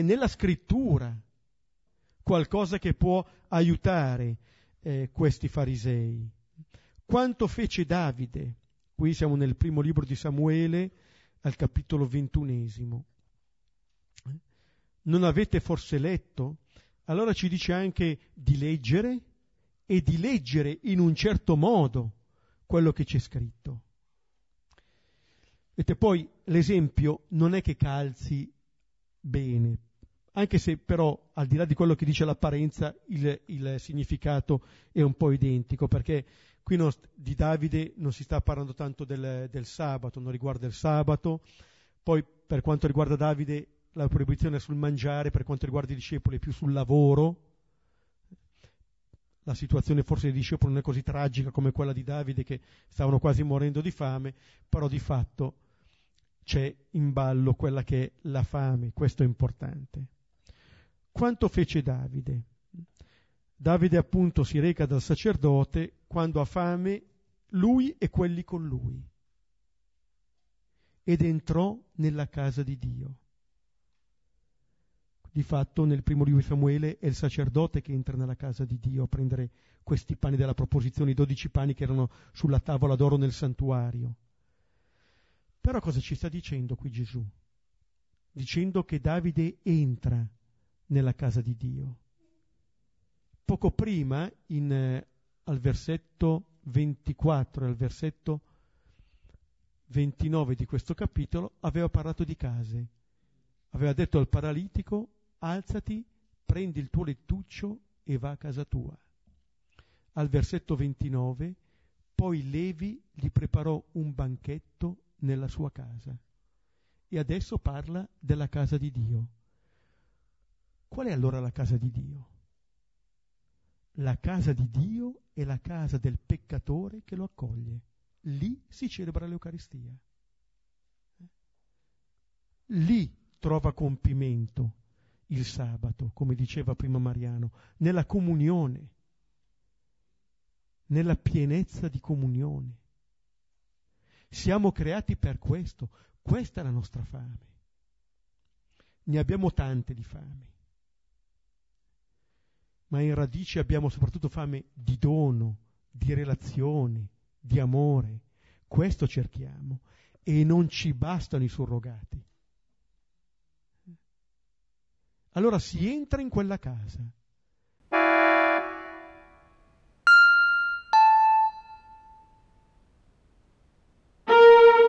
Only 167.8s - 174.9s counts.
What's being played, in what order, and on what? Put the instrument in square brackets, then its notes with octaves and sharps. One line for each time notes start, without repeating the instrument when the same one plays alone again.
[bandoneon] E4 F#4 D5 F5 G#5
[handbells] F6
A5
[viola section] A#4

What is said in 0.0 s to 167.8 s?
nella scrittura qualcosa che può aiutare eh, questi farisei. Quanto fece Davide? Qui siamo nel primo libro di Samuele, al capitolo ventunesimo. Non avete forse letto? Allora ci dice anche di leggere e di leggere in un certo modo quello che c'è scritto. Vedete, poi l'esempio non è che calzi bene, anche se però al di là di quello che dice l'apparenza il, il significato è un po' identico, perché qui non, di Davide non si sta parlando tanto del, del sabato, non riguarda il sabato, poi per quanto riguarda Davide la proibizione sul mangiare, per quanto riguarda i discepoli è più sul lavoro, la situazione forse dei discepoli non è così tragica come quella di Davide che stavano quasi morendo di fame, però di fatto c'è in ballo quella che è la fame, questo è importante. Quanto fece Davide? Davide appunto si reca dal sacerdote quando ha fame lui e quelli con lui ed entrò nella casa di Dio. Di fatto nel primo libro di Samuele è il sacerdote che entra nella casa di Dio a prendere questi pani della proposizione, i dodici pani che erano sulla tavola d'oro nel santuario. Però cosa ci sta dicendo qui Gesù? Dicendo che Davide entra nella casa di Dio. Poco prima, in, eh, al versetto 24 e al versetto 29 di questo capitolo, aveva parlato di case. Aveva detto al paralitico alzati, prendi il tuo lettuccio e va a casa tua. Al versetto 29, poi Levi gli preparò un banchetto nella sua casa. E adesso parla della casa di Dio. Qual è allora la casa di Dio? La casa di Dio è la casa del peccatore che lo accoglie. Lì si celebra l'Eucaristia. Lì trova compimento il sabato, come diceva prima Mariano, nella comunione, nella pienezza di comunione. Siamo creati per questo, questa è la nostra fame. Ne abbiamo tante di fame, ma in radice abbiamo soprattutto fame di dono, di relazione, di amore. Questo cerchiamo e non ci bastano i surrogati allora si entra in quella casa.